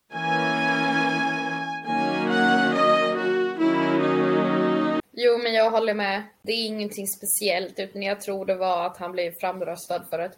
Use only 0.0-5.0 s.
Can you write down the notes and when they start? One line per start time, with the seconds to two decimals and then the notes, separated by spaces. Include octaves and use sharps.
0.13 E3 A#3 C#4 G#5
1.86 D#3 F#3 A#3 C#4 G#5
2.30 F#5
2.73 D#5
3.16 F#4
3.59 D#3 F#3 A#3 C#4 E4
4.03 D#4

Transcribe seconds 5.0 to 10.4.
Jo, men jag håller med. Det är ingenting speciellt, utan jag tror det var att han blev framröstad för att